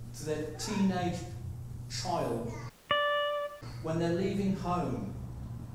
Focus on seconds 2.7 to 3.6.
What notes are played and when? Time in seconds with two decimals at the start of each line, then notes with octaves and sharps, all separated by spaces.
2.91 D5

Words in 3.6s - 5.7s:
when they're leaving home?